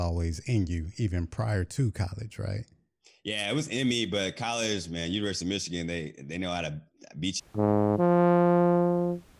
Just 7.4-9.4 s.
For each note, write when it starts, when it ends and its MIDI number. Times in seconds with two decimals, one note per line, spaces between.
7.56 7.96 44
7.99 9.12 53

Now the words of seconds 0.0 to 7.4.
always in you, even prior to college, right? Yeah, it was in me, but college, man, University of Michigan, they they know how to beat